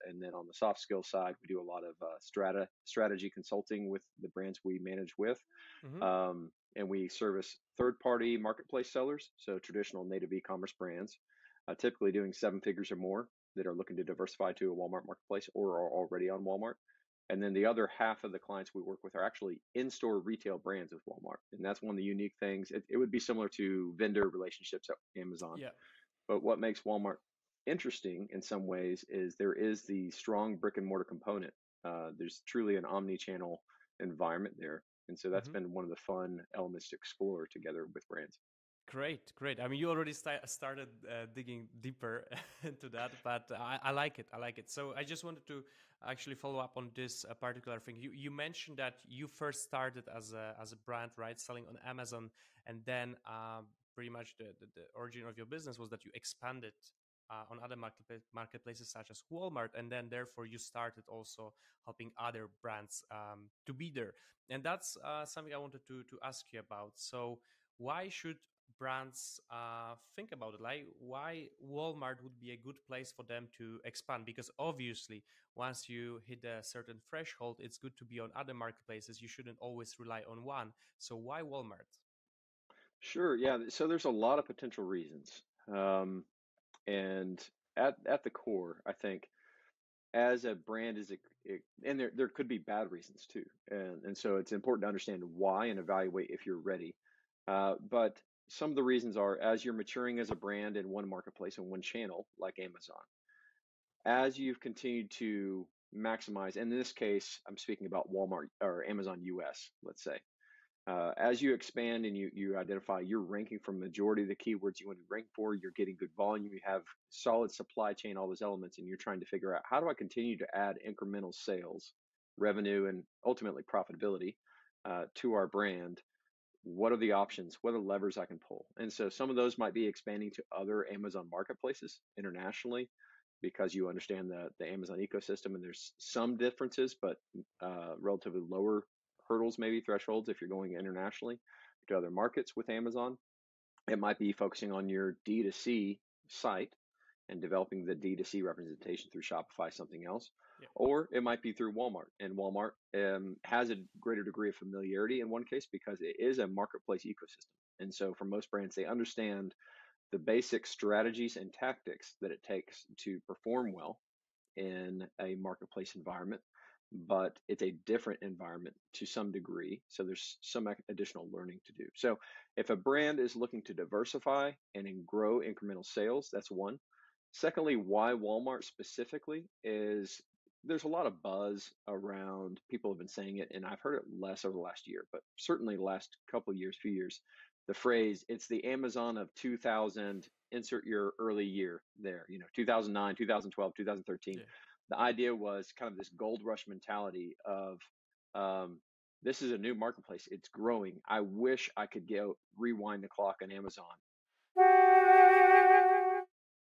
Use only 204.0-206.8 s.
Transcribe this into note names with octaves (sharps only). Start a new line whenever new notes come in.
F#4 G4 F#5